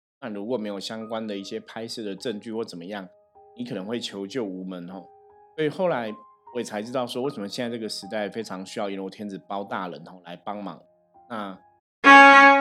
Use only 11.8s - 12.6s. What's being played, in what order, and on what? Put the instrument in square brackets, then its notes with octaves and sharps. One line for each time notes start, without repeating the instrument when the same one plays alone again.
[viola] C#4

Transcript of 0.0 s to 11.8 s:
那如果没有相关的一些拍摄的证据或怎么样，你可能会求救无门哦。所以后来我也才知道说，为什么现在这个时代非常需要阎罗天子包大人哦来帮忙。那